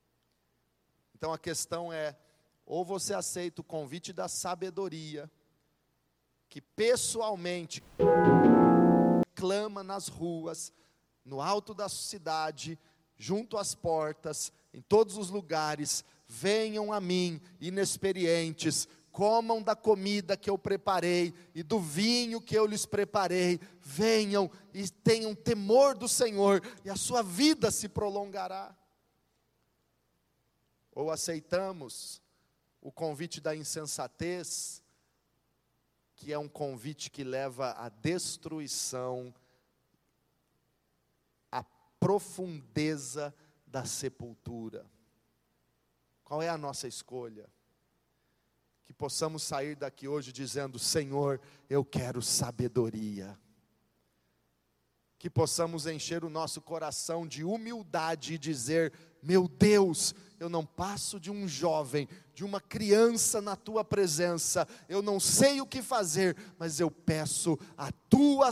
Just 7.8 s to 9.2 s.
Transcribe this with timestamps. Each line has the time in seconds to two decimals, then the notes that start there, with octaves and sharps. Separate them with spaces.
8.00 F3 G#4 B4
8.24 E3 C4 D4 F#4 G#4
8.43 F3 A#3 G#4 A4
8.63 F3